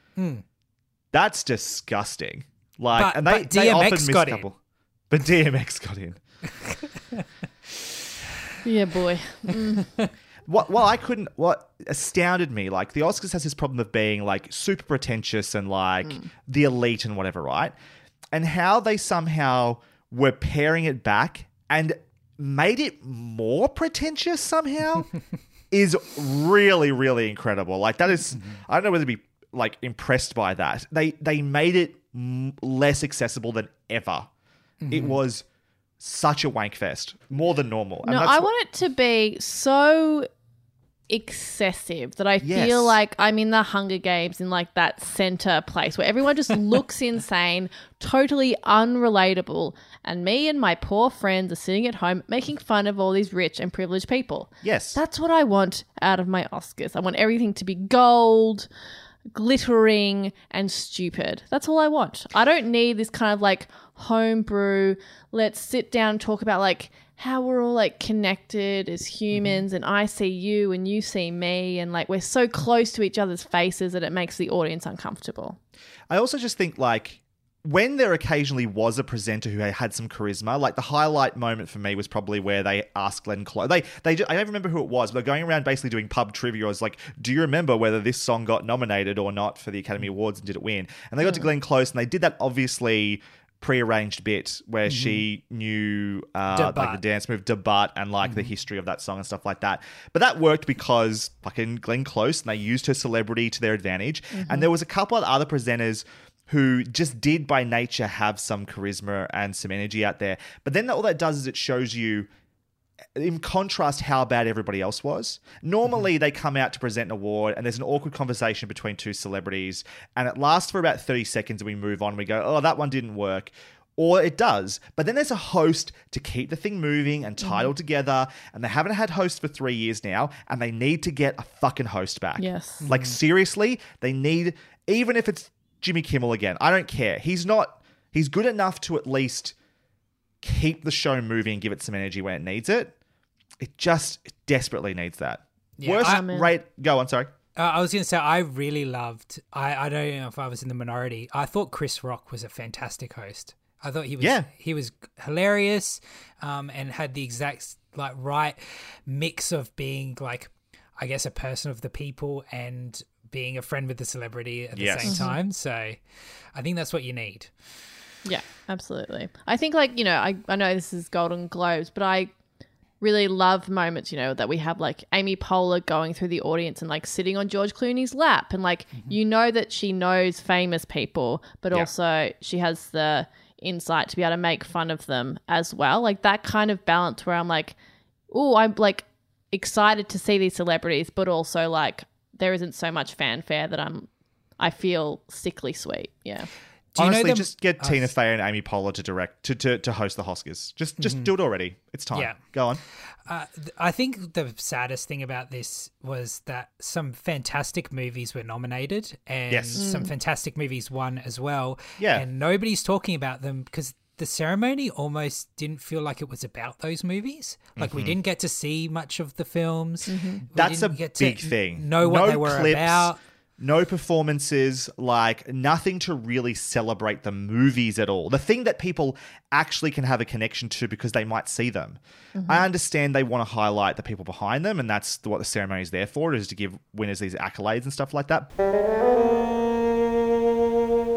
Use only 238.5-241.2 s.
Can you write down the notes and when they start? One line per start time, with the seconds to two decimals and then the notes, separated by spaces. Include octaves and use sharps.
238.59 G3
238.73 G#3
238.83 G#3
238.87 A3
239.01 B3
239.16 A#3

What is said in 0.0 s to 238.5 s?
Hmm. That's disgusting. Like, But- and they, but they DMX often missed got a in. couple. But DMX got in. Yeah, boy. Mm. What? Well, I couldn't. What astounded me, like the Oscars has this problem of being like super pretentious and like hmm. the elite and whatever, right? And how they somehow were paring it back and made it more pretentious somehow is really, really incredible. Like that is- mm-hmm. I don't know whether to be like impressed by that. They they made it m- less accessible than ever. It mm-hmm. was such a wank fest, more than normal. No, I want it to be so excessive that I Yes. feel like I'm in the Hunger Games in like that center place where everyone just looks insane, totally unrelatable, and me and my poor friends are sitting at home making fun of all these rich and privileged people. Yes. That's what I want out of my Oscars. I want everything to be gold, glittering, and stupid. That's all I want. I don't need this kind of like homebrew, let's sit down and talk about like how we're all like connected as humans mm-hmm. and I see you and you see me and like we're so close to each other's faces that it makes the audience uncomfortable. I also just think like when there occasionally was a presenter who had some charisma, like the highlight moment for me was probably where they asked Glenn Close. They, they, I don't remember who it was, but they're going around basically doing pub trivia. I was like, do you remember whether this song got nominated or not for the Academy Awards and did it win? And they got to Glenn Close and they did that obviously pre-arranged bit where mm-hmm. she knew uh, like the dance move debut and like the mm-hmm. history of that song and stuff like that. But that worked because fucking Glenn Close and they used her celebrity to their advantage. Mm-hmm. And there was a couple of other presenters who just did by nature have some charisma and some energy out there. But then all that does is it shows you in contrast how bad everybody else was. Normally mm-hmm. they come out to present an award and there's an awkward conversation between two celebrities and it lasts for about 30 seconds and we move on we go, "Oh, that one didn't work." Or it does. But then there's a host to keep the thing moving and mm-hmm. tied all together and they haven't had hosts for 3 years now and they need to get a fucking host back. Yes. Like mm-hmm. seriously, they need even if it's Jimmy Kimmel again. I don't care. He's not he's good enough to at least keep the show moving and give it some energy when it needs it. It just desperately needs that. Worst I- rate. Go on. Sorry. Uh, I was going to say I really loved. I I don't know if I was in the minority. I thought Chris Rock was a fantastic host. I thought he was Yeah. he was hilarious, um, and had the exact like right mix of being like I guess a person of the people and being a friend with the celebrity at the Yes. same time. So I think that's what you need. Yeah, absolutely. I think like, you know, I, I know this is Golden Globes, but I really love moments, you know, that we have like Amy Poehler going through the audience and like sitting on George Clooney's lap and like mm-hmm. you know that she knows famous people, but Yeah. also she has the insight to be able to make fun of them as well. Like that kind of balance where I'm like, oh, I'm like excited to see these celebrities, but also like there isn't so much fanfare that I'm I feel sickly sweet. Yeah. Do you know Honestly, them- just get Oh, Tina Fey and Amy Poehler to direct to, to, to host the Oscars. Just just do it already. It's time. Mm-hmm. Yeah. Go on. Uh, th- I think the saddest thing about this was that some fantastic movies were nominated and Yes. some fantastic movies won as well. Yeah. And nobody's talking about them because the ceremony almost didn't feel like it was about those movies. Like we didn't get to see much of the films. Mm-hmm. That's a didn't to big thing. Know what no they were clips, about. No performances, like nothing to really celebrate the movies at all. The thing that people actually can have a connection to because they might see them. I understand they want to highlight the people behind them, and that's what the ceremony is there for, is to give winners these accolades and stuff like that.